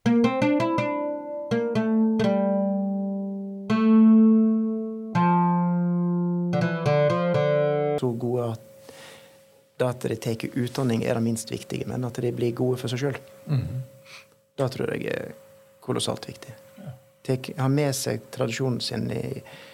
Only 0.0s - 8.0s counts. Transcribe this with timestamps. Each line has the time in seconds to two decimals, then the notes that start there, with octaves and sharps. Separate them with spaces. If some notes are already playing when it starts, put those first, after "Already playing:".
0.06 A#3
0.24 C4
0.42 D4
0.60 E4
0.78 D4
1.51 A#3
1.75 A3
2.20 A3
2.24 G3
3.70 A3
5.15 F3
6.53 D3
6.61 E3
6.86 D3
7.10 F3
7.34 D3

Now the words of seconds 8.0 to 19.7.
så gode at det at de tar utdanning er det minst viktige, men at de blir gode for seg sjøl. Mm. Det tror jeg er kolossalt viktig. Ja. Ha med seg tradisjonen sin i,